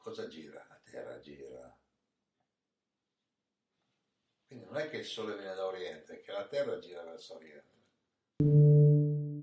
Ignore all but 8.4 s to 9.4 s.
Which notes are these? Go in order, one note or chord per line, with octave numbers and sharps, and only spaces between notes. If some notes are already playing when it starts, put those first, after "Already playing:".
Already playing: D3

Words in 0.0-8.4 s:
Cosa gira? La Terra gira. Quindi non è che il Sole viene da Oriente, è che la Terra gira verso Oriente.